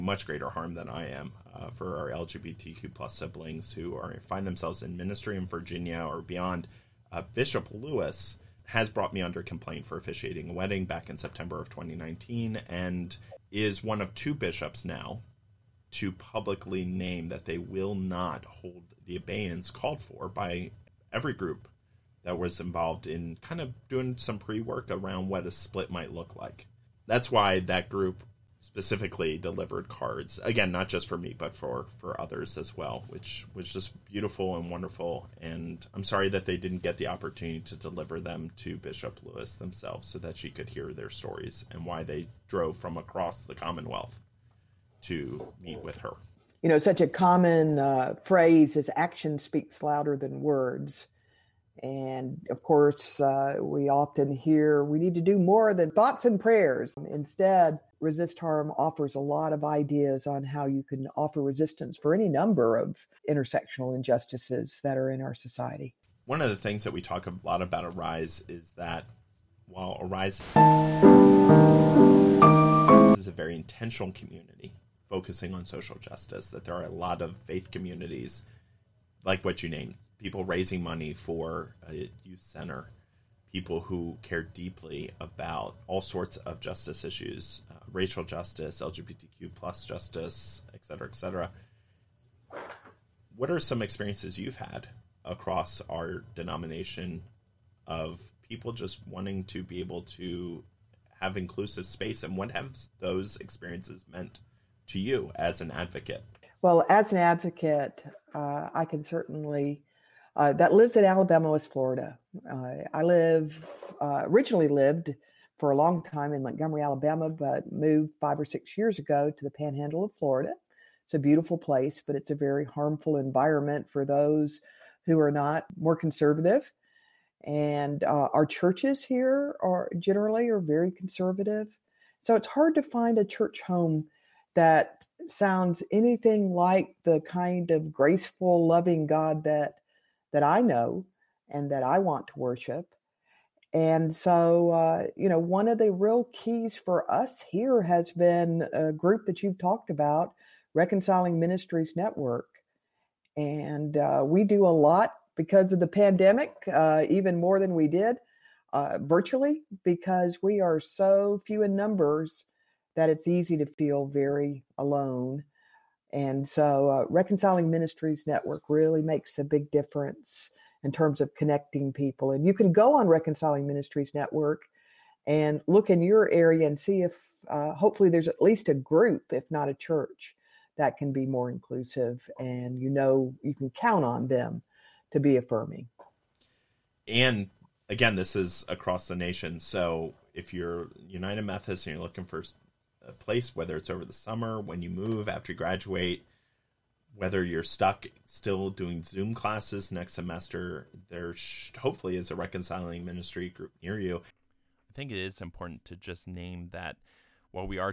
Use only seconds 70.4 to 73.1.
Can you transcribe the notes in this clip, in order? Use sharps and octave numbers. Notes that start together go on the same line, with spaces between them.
D#3 A5
G3 B3 D4
D#3
G3 B3 D4
D#3 D6
G#3 C4 E4 C#6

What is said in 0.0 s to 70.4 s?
much greater harm than I am, uh, for our LGBTQ plus siblings who are find themselves in ministry in Virginia or beyond, uh, Bishop Lewis has brought me under complaint for officiating a wedding back in September of 2019, and is one of two bishops now to publicly name that they will not hold the abeyance called for by every group that was involved in kind of doing some pre work around what a split might look like. That's why that group specifically delivered cards. Again not just for me but for for others as well which was just beautiful and wonderful. And i'm sorry that they didn't get the opportunity to deliver them to bishop lewis themselves so that she could hear their stories and why they drove from across the commonwealth to meet with her. You know such a common uh, phrase is action speaks louder than words and of course, uh, we often hear we need to do more than thoughts and prayers. Instead, Resist Harm offers a lot of ideas on how you can offer resistance for any number of intersectional injustices that are in our society. One of the things that we talk a lot about Arise is that while Arise